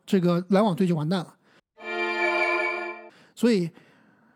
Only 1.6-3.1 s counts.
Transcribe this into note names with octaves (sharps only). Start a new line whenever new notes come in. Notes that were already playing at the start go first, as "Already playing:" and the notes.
A3 F4 D#5 A5 D7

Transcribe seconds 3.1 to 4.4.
所以，